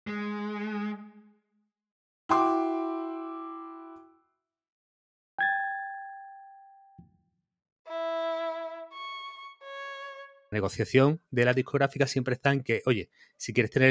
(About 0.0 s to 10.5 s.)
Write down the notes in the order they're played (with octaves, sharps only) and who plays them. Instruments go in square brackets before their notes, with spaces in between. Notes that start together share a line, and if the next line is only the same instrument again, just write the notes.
[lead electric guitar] G#3
[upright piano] E4 F#4 G5 C6 D6
[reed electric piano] G5 G#6 A6
[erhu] E4
C#6
C#5